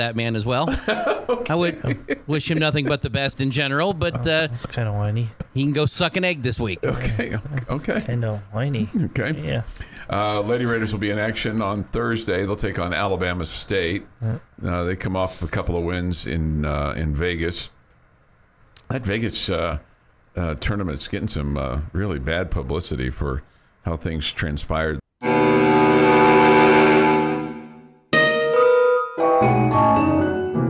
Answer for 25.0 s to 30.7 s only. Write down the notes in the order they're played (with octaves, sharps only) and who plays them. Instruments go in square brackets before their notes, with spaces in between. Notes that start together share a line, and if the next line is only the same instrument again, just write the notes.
[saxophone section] D#2 B2
[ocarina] A#4 [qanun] D#5
[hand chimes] B4 D#6
[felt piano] E4 B4 D#5 E5 G5 C#6
B1 G#3 D#4 F#4 C#7 D#7
A1 C#4 D#5 G#5 A5 C#6
F#1 E2 D#4 E7
F#3 F#6
C3 E3 A#3